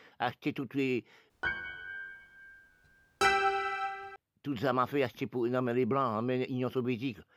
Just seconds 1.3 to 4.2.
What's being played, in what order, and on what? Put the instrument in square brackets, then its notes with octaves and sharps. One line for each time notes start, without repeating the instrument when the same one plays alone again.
[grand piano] F#6 G6 C#7
[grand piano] G4 F#6 B6 [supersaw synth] G5 E6